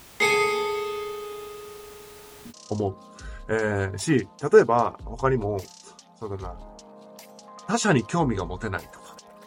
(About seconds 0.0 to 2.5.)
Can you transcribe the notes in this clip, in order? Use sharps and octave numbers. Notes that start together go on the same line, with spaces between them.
G#4 A4 G#5 C7 C#7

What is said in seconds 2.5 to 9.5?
思う。えー、し、例えば、他にも、そうだな、他者に興味が持てないとか、